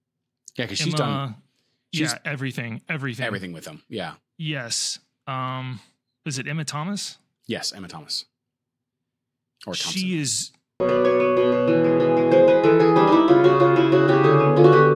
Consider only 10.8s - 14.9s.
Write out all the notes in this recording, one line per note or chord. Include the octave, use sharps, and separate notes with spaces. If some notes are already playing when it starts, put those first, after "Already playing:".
Already playing: B2 F#3
B3 D5
B3 C#5
B3
B2
B2
E3
G#3
E3
G#3
G#3 C5
G#3 B4
E3 A4
E3 G#4
G3 D4
G3 D#4 E4
C#3 F4
C#3 F#4
C#3 F4
C#3 E4
C#3 F#4
C#3 G4
D3 G#4
B3
D3 F4
F#4
D3 G4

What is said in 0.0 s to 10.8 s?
Yeah, because she's done she's- yeah, everything, everything, everything with him. Yeah. Yes. Um, is it Emma Thomas? Yes, Emma Thomas. Or Thompson. She is.